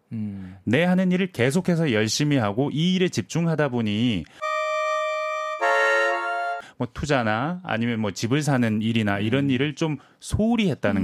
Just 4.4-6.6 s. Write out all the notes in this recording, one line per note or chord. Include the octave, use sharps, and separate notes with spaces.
D#5 D6
F4 A4 C#5 A#5
F5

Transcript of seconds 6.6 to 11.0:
뭐 투자나 아니면 뭐 집을 사는 일이나 이런 음. 일을 좀 소홀히 했다는 음.